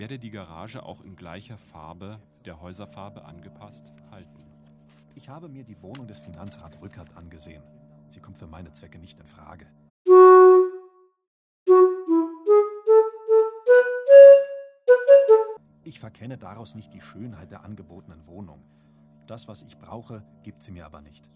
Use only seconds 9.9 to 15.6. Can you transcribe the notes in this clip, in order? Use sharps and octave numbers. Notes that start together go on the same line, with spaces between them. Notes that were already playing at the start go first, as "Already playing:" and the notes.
F#4
F#4
E4
G#4
A4
A4
B4
C#5
B4
C#5
A4